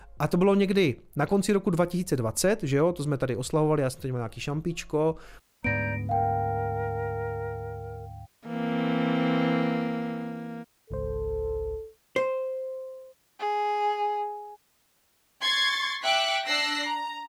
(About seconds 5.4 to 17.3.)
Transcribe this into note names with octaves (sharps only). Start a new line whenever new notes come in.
D2 G#2 B3 D5 A#5 G6 A#6 D7
A#4 F5 G5
E3 A#3 C4
G#1 C#2 A4 C5
C5
G#4
C6 C#6 G#6 A6
E5 G5 D6 F#6 B6 C#7
D4 E6 F#6 A#6 C7
A#5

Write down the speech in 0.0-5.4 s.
a to bylo někdy na konci roku 2020, že jo, to jsme tady oslavovali, já jsem tady měl nějaký šampičko